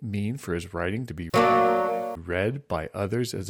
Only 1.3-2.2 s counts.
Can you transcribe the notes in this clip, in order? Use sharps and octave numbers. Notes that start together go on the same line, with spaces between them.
F#3 A#3 D4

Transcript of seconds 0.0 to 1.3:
mean for his writing to be